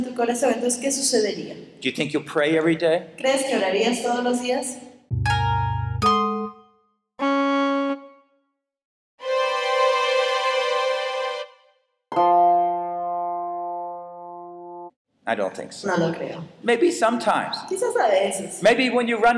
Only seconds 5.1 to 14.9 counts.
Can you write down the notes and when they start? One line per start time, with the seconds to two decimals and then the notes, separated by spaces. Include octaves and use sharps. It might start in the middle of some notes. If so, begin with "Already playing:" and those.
5.11 D2 G2 B2
5.26 A#4 G#5
6.02 G#3 A4 F#5 C6 D#6
7.20 C#4
9.24 B4 C5 D5 G5 C6
12.12 F3 C6